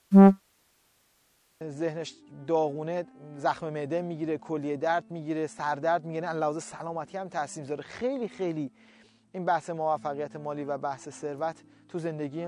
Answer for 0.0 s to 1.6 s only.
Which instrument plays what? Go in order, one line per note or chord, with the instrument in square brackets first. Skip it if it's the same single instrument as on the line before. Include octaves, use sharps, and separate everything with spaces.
[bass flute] G3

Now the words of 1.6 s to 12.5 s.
ذهنش داغونه زخم معده می‌گیره کلیه درد می‌گیره سردرد می‌گیره لحاظ سلامتی هم تاثیر می‌ذاره خیلی خیلی این بحث موفقیت مالی و بحث ثروت تو زندگی